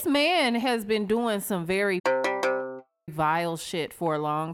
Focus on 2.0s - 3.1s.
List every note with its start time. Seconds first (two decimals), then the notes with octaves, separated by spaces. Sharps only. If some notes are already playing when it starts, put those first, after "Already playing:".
2.06 C3
2.24 G3
2.43 C3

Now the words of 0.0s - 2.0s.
man has been doing some very